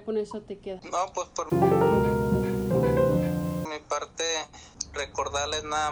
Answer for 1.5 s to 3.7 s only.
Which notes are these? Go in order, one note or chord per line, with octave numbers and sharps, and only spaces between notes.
F#2 C#3 E3 F4
G4
A4
A#4
C#2 B2
C2 B2
D2 C3 E3 C5
B4
C5
F2 D3